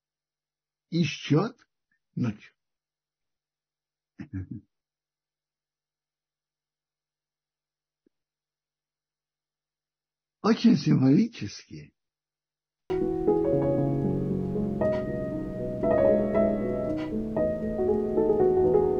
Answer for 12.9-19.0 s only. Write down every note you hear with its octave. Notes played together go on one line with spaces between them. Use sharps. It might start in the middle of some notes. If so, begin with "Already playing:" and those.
Already playing: E3 F#4
E3
E3 G#4
C#5
C#3
C#5
C#3
F#2
F#2
G#3
B2 D#5
C#2
D#4
B2
C#2 E5
D#5
C#5
G#3 D#5
G#3 E5
B2
D#3
A3
E2 D#5
A3
F#4
A3 G#4
D#3 A4
G#4
E2 F#4
F#4
E2
G#4